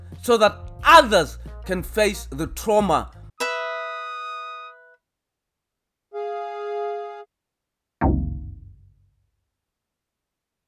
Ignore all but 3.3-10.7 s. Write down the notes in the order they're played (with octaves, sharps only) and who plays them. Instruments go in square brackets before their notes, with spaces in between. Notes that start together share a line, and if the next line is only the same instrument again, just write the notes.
[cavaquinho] B4 E5 B5 [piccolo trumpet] D#6
[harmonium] G#4 F5
[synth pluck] G1 C#2 F#2 C3 D#3 A#3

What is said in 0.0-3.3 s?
so that others can face the trauma